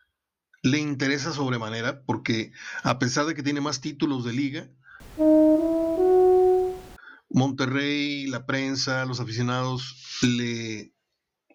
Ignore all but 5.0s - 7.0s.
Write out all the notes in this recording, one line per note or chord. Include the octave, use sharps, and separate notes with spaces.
D#4
E4
F#4